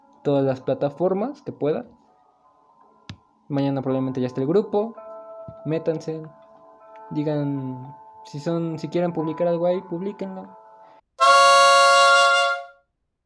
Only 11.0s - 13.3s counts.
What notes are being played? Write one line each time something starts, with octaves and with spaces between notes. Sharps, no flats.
C#5 F5